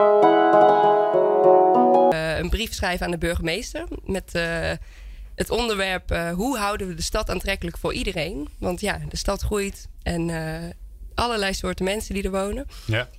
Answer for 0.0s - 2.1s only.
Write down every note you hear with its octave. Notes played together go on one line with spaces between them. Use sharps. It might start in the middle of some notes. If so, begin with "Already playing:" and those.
Already playing: G#3 E5
E4 F#5
G#3
F#5
G#5
G#3
F#3
F#3
B3
G#5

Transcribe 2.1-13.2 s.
een brief schrijven aan de burgemeester. Met het onderwerp hoe houden we de stad aantrekkelijk voor iedereen. Want ja, de stad groeit en allerlei soorten mensen die er wonen. Ja.